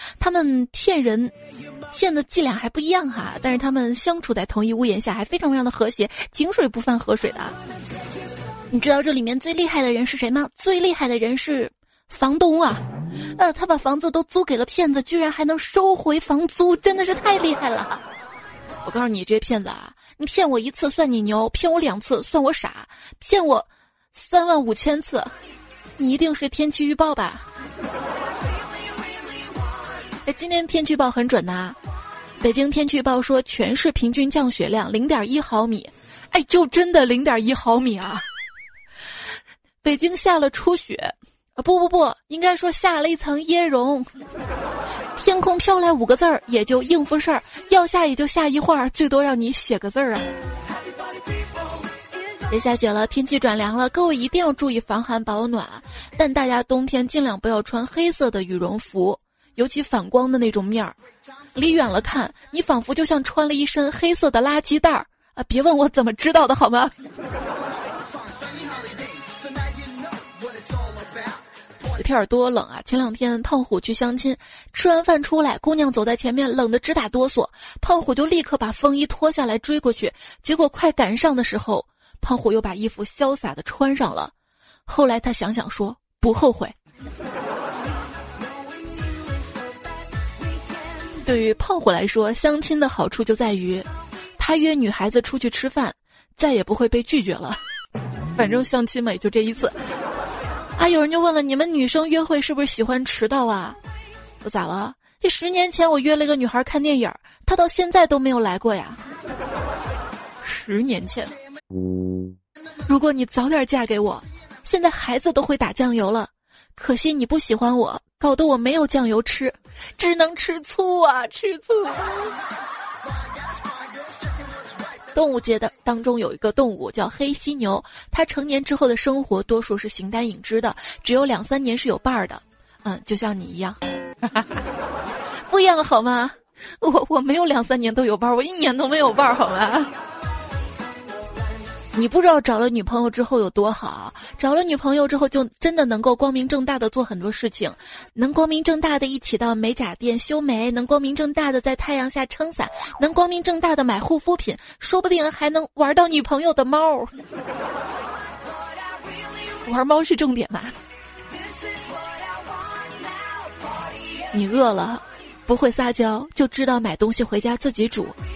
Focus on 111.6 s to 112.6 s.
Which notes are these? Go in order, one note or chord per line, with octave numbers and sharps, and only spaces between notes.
F#2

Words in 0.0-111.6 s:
他们骗人骗的伎俩还不一样哈，但是他们相处在同一屋檐下，还非常非常的和谐，井水不犯河水的。你知道这里面最厉害的人是谁吗？最厉害的人是。房东啊，呃，他把房子都租给了骗子，居然还能收回房租，真的是太厉害了！我告诉你，这些骗子啊，你骗我一次算你牛，骗我两次算我傻，骗我三万五千次，你一定是天气预报吧？哎，今天天气预报很准呐，北京天气预报说全市平均降雪量零点一毫米，哎，就真的零点一毫米啊！北京下了初雪啊。不不不，应该说下了一层椰蓉，天空飘来五个字儿，也就应付事儿，要下也就下一会儿，最多让你写个字儿啊。别下雪了，天气转凉了，各位一定要注意防寒保暖，但大家冬天尽量不要穿黑色的羽绒服，尤其反光的那种面儿，离远了看，你仿佛就像穿了一身黑色的垃圾袋儿啊！别问我怎么知道的，好吗？天儿多冷啊！前两天胖虎去相亲，吃完饭出来，姑娘走在前面，冷得直打哆嗦。胖虎就立刻把风衣脱下来追过去，结果快赶上的时候，胖虎又把衣服潇洒的穿上了。后来他想想说，不后悔。对于胖虎来说，相亲的好处就在于，他约女孩子出去吃饭，再也不会被拒绝了。反正相亲嘛，也就这一次。啊！有人就问了，你们女生约会是不是喜欢迟到啊？我咋了？这十年前我约了一个女孩看电影，她到现在都没有来过呀。十年前，